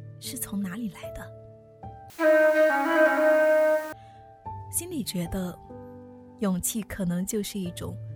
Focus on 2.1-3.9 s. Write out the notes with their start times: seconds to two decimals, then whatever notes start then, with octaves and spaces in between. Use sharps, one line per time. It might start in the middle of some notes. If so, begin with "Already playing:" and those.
2.18 E4
2.23 D#4
2.53 D#4
2.69 C#4
2.85 E4
2.95 D#4
3.06 C#4
3.17 D#4